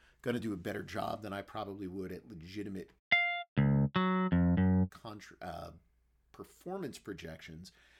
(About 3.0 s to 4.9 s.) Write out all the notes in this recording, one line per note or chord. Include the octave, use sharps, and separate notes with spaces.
F5
C#2
F#3
F2
F#2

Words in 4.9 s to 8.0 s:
contra- uh, performance projections.